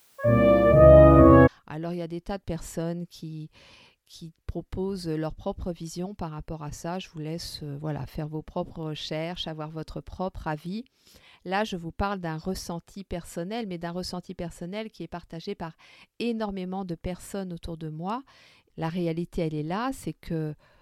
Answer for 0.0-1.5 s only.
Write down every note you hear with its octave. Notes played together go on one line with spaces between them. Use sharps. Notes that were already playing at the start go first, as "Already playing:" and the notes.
C#5
C2 A#2 D5
C#2 C#3 E3 D#5
D5
E2 C3 E3 C#5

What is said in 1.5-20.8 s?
Alors il y a des tas de personnes qui, qui proposent leur propre vision par rapport à ça. Je vous laisse voilà, faire vos propres recherches, avoir votre propre avis. Là, je vous parle d'un ressenti personnel, mais d'un ressenti personnel qui est partagé par énormément de personnes autour de moi. La réalité, elle est là, c'est que